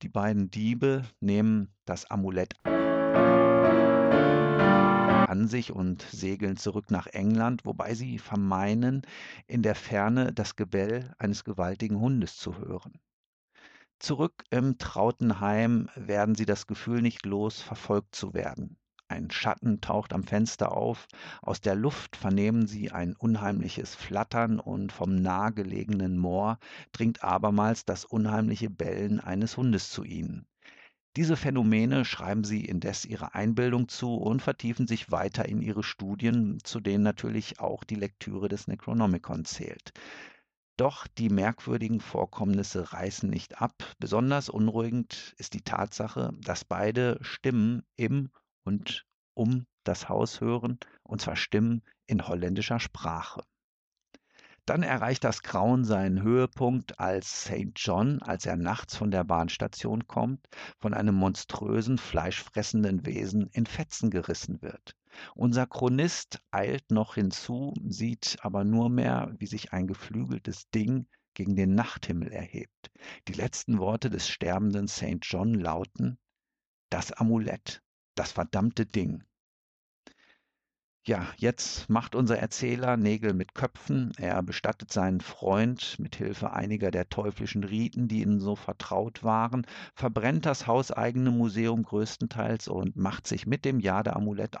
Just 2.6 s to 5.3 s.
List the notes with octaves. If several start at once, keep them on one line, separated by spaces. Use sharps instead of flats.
E3 A3 C#4 E4
A#2 F3 C#4 F4
E3 A#3 C#4 E4
D3 A3 D4 F4
A#2 G3 D4 F4
A#2 G3 C#4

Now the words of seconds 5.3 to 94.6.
an sich und segeln zurück nach England, wobei sie vermeinen, in der Ferne das Gebell eines gewaltigen Hundes zu hören. Zurück im Trautenheim werden sie das Gefühl nicht los, verfolgt zu werden. Ein Schatten taucht am Fenster auf, aus der Luft vernehmen sie ein unheimliches Flattern und vom nahegelegenen Moor dringt abermals das unheimliche Bellen eines Hundes zu ihnen. Diese Phänomene schreiben sie indes ihrer Einbildung zu und vertiefen sich weiter in ihre Studien, zu denen natürlich auch die Lektüre des Necronomicon zählt. Doch die merkwürdigen Vorkommnisse reißen nicht ab. Besonders unruhigend ist die Tatsache, dass beide Stimmen im und um das Haus hören, und zwar Stimmen in holländischer Sprache. Dann erreicht das Grauen seinen Höhepunkt, als St. John, als er nachts von der Bahnstation kommt, von einem monströsen, fleischfressenden Wesen in Fetzen gerissen wird. Unser Chronist eilt noch hinzu, sieht aber nur mehr, wie sich ein geflügeltes Ding gegen den Nachthimmel erhebt. Die letzten Worte des sterbenden St. John lauten Das Amulett, das verdammte Ding. Ja, jetzt macht unser Erzähler Nägel mit Köpfen. Er bestattet seinen Freund mit Hilfe einiger der teuflischen Riten, die ihnen so vertraut waren, verbrennt das hauseigene Museum größtenteils und macht sich mit dem Jade-Amulett